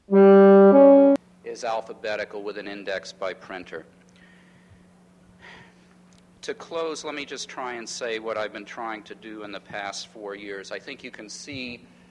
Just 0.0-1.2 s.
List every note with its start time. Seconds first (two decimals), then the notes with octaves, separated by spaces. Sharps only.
0.11 G3
0.71 C#4